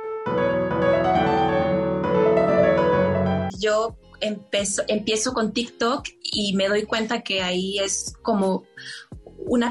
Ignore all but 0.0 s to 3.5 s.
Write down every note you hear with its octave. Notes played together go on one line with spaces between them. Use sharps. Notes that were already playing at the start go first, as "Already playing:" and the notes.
Already playing: A4
E2 B2 F#3 B4
C#5
C#5
E2 B2 F#3 B4
C#5
E5
F#5
E2 D3 F#3 G5
A5
G5
C#5
E2 D3 F#3
E2 D3 F#3 B4
A4
E5
E5
E2 D3 F#3 D5
D5
C#5
B4
F#1 F#2 D3 F#3 C#5
E5
G5